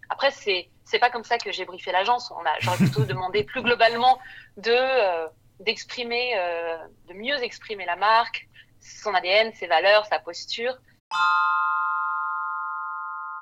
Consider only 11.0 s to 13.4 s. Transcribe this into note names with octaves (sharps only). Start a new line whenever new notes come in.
A5 C6 D#6 F6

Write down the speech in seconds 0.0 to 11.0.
Après, c'est c'est pas comme ça que j'ai briefé l'agence. On a, j'aurais plutôt demandé plus globalement de euh, d'exprimer, euh, de mieux exprimer la marque, son ADN, ses valeurs, sa posture.